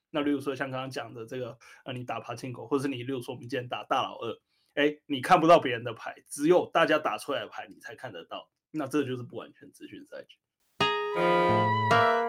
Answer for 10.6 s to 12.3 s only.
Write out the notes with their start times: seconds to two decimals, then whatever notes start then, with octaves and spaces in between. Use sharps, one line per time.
10.80 G#4 A#5
11.16 E2 D#3 F3 B5
11.49 A2
11.91 A#3 B4 D5 E5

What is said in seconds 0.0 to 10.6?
那例如说像刚刚讲的这个，呃，你打爬进口，或者是你例如说我们今天打大老二，哎，你看不到别人的牌，只有大家打出来的牌你才看得到，那这就是不完全资讯赛局。